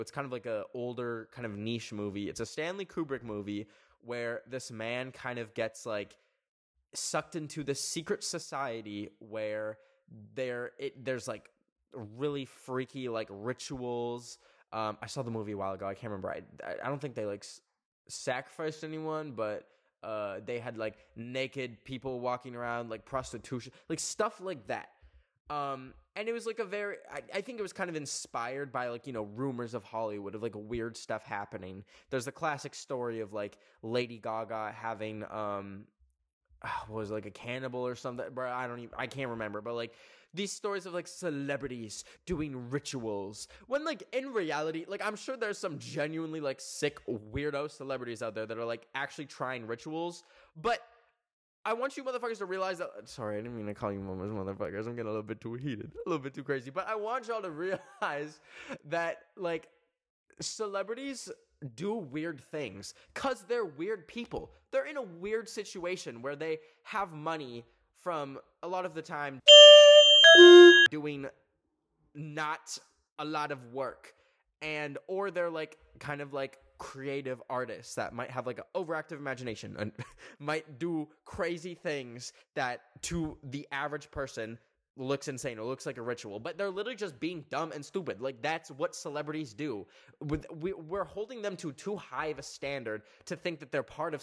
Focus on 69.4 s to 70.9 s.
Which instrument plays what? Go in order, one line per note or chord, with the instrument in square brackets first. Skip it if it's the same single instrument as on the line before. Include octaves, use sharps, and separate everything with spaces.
[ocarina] D5 [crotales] F7 G7
[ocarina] E5 [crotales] G#6
[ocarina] F4